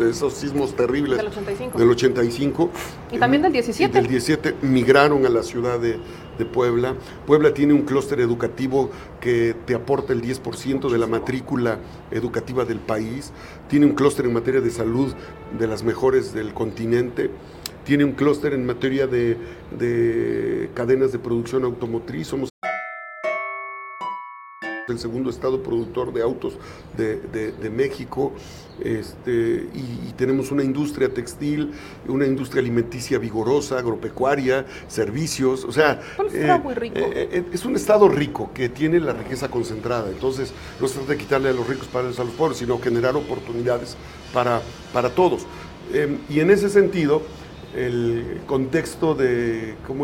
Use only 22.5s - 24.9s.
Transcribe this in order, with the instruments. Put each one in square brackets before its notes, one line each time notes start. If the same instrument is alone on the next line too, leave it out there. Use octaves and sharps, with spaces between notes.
[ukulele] D#5 E5 F#5 [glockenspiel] E6 A6 C7
[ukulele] G4 D#5 E5 [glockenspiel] C#6 C#7
[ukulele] B5
[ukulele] E4 C#5 G5 [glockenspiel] A6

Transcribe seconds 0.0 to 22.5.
de esos sismos terribles Del 85. del 85. Y también del Y 17. del 17 migraron a la ciudad de, de Puebla. Puebla tiene un clúster educativo que te aporta el 10% de la matrícula educativa del país. Tiene un clúster en materia de salud de las mejores del continente. Tiene un clúster en materia de, de cadenas de producción automotriz. Somos